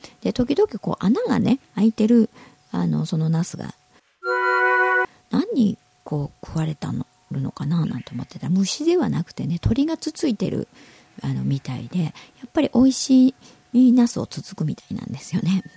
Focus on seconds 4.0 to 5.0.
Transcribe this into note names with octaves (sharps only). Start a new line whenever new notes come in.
F#4 B4 F6
F6